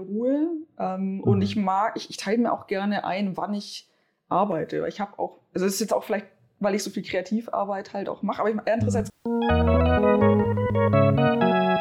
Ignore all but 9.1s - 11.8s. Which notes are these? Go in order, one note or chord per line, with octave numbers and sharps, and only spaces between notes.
A#3
G#5
E2 D#5 F#5
C#5 E5
B3
E5
D#5 F#5
G#3
B4 D#5
G#2 A#4 C#5
A#4
G#2
B4
G#2
A#4 C#5
C#3 C#5 E5
A#3 D#5 F#5
F#3 E5 G#5